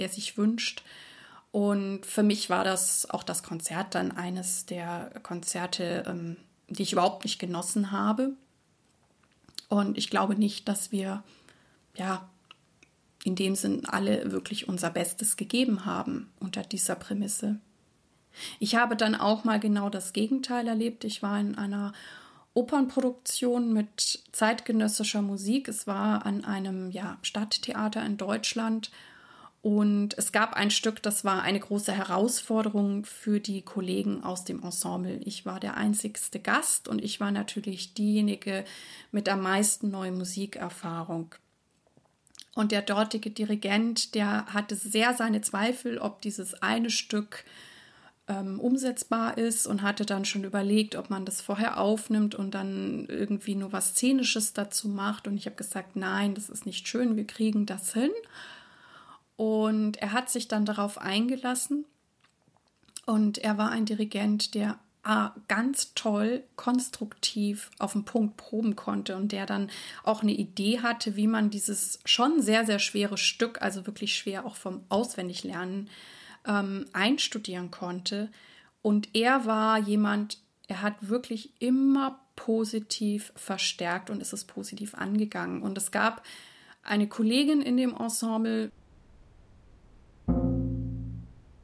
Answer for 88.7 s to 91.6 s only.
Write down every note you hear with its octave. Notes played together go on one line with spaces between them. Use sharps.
A#1 F3 B3 C4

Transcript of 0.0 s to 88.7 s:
er sich wünscht. Und für mich war das auch das Konzert dann eines der Konzerte, ähm, die ich überhaupt nicht genossen habe. Und ich glaube nicht, dass wir, ja, in dem Sinn alle wirklich unser Bestes gegeben haben unter dieser Prämisse. Ich habe dann auch mal genau das Gegenteil erlebt. Ich war in einer Opernproduktion mit zeitgenössischer Musik. Es war an einem ja, Stadttheater in Deutschland und es gab ein Stück, das war eine große Herausforderung für die Kollegen aus dem Ensemble. Ich war der einzigste Gast und ich war natürlich diejenige mit am meisten neue Musikerfahrung. Und der dortige Dirigent, der hatte sehr seine Zweifel, ob dieses eine Stück ähm, umsetzbar ist und hatte dann schon überlegt, ob man das vorher aufnimmt und dann irgendwie nur was Szenisches dazu macht. Und ich habe gesagt, nein, das ist nicht schön, wir kriegen das hin. Und er hat sich dann darauf eingelassen. Und er war ein Dirigent, der ganz toll, konstruktiv auf den Punkt proben konnte und der dann auch eine Idee hatte, wie man dieses schon sehr, sehr schwere Stück, also wirklich schwer auch vom Auswendiglernen, ähm, einstudieren konnte. Und er war jemand, er hat wirklich immer positiv verstärkt und ist es positiv angegangen. Und es gab eine Kollegin in dem Ensemble